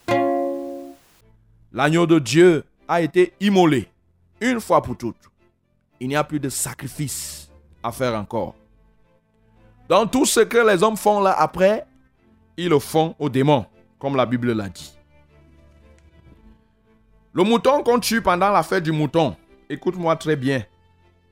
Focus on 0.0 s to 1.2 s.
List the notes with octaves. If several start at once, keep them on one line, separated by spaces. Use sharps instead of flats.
C#4 F4